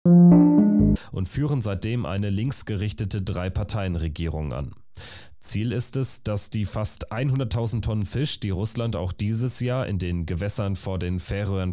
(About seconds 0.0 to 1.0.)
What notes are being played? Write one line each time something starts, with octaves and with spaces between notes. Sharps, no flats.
F3
D4
G#3
G#1